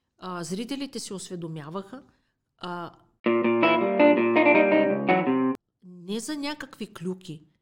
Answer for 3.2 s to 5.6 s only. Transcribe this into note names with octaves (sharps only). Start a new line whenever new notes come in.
A#2
A#2
E3 A#3 E4
G3
A#2 D4
A#2
A#3 D#4
D4
G3 D#4
C#2 D#4
C#2
E3 F#3 F#4
C3